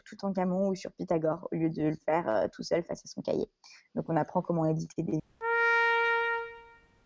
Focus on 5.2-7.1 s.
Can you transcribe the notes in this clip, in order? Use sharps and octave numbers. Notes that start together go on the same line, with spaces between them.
A#4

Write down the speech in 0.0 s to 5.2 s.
Toutankhamon ou sur Pythagore au lieu de le faire tout seul face à son cahier. Donc, on apprend comment éditer des